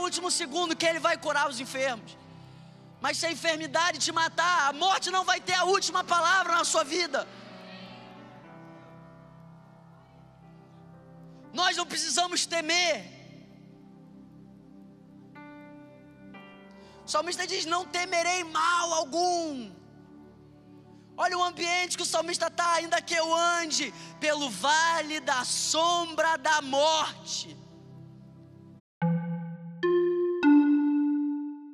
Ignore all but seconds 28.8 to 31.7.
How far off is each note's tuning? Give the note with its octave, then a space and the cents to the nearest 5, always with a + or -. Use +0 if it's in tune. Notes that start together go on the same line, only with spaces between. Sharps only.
E3 +45
F4 +15
D4 -10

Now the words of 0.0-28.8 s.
último segundo que Ele vai curar os enfermos. Mas se a enfermidade te matar, a morte não vai ter a última palavra na sua vida. Nós não precisamos temer O salmista diz: Não temerei mal algum. Olha o ambiente que o salmista está, ainda que eu ande pelo vale da sombra da morte.